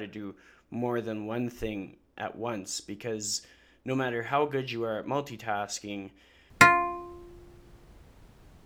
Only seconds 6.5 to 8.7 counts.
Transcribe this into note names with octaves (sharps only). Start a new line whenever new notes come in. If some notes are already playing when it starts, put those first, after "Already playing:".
F4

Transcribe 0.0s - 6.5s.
to do more than one thing at once because no matter how good you are at multitasking,